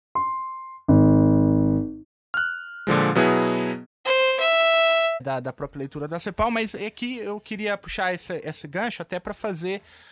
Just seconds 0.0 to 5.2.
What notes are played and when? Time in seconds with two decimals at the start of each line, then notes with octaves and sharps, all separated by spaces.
0.15 C6
0.88 G#1
2.34 F6 F#6
2.87 A#2 D3 F3 G#3
3.15 B2 F#3 B3 E4 G#4
4.05 C5
4.39 E5